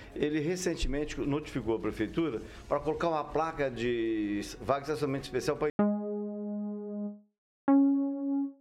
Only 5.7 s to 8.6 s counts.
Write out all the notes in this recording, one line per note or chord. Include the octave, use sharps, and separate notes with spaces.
G#3
C#4